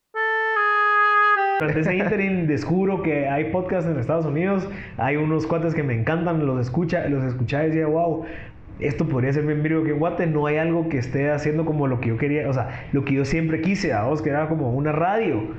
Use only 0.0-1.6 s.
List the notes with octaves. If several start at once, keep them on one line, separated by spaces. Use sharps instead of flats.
A4
G#4
G4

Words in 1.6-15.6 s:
Durante ese interim descubro que hay podcasts en Estados Unidos. Hay unos cuates que me encantan. Los escucha, los escuchaba y decía, wow, esto podría ser bien virgo que en Guate no hay algo que esté haciendo como lo que yo quería, o sea, lo que yo siempre quise, a vos, que era como una radio.